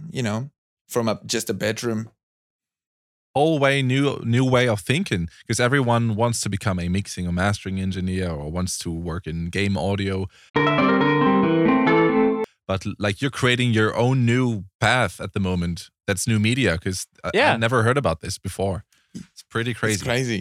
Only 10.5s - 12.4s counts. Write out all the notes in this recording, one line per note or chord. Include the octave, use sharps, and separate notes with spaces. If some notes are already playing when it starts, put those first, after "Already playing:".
D3 A#4
E5
G3 C4 D5
A#4
D3 A#4
G3 C4
E3
A3 C4
E3 A4
A3 C4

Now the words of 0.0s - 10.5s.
You know, from a, just a bedroom. whole way new new way of thinking because everyone wants to become a mixing or mastering engineer or wants to work in game audio